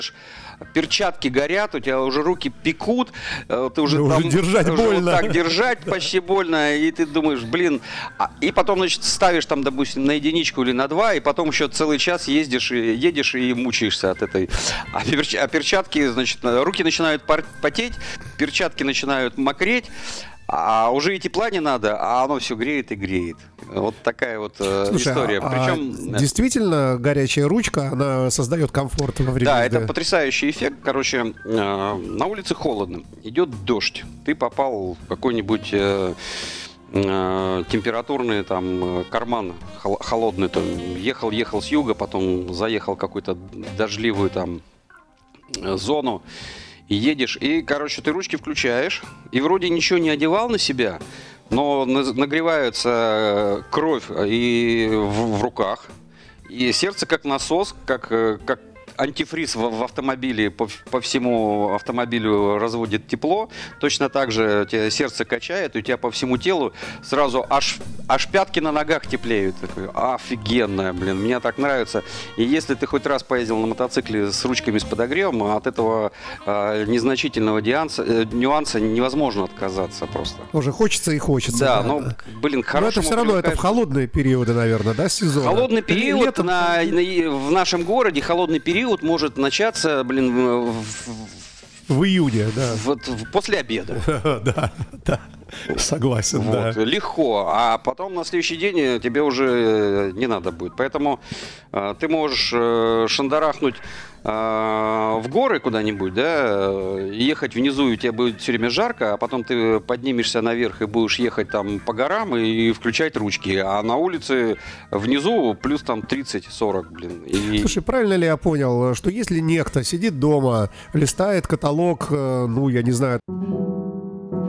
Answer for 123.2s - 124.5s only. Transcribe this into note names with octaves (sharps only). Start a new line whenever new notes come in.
F#3
G3
E3 F#3
E3 F#3